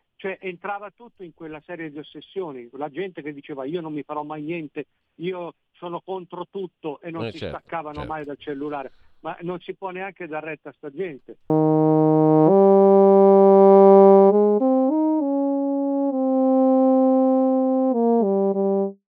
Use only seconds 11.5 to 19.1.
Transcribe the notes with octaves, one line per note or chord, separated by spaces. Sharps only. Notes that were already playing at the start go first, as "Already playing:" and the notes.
Already playing: D#3
G3
G#3
C4
D#4
C#4
C4
A#3
G3
G3